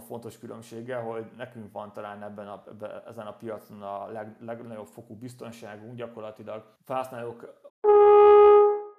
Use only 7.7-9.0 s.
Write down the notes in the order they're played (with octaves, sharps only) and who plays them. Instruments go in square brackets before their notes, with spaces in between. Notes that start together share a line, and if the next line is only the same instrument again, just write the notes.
[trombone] G#4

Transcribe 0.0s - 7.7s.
fontos különbsége, hogy nekünk van talán ebben a, ebben, ezen a piacon a leg, legnagyobb fokú biztonságunk, gyakorlatilag felhasználók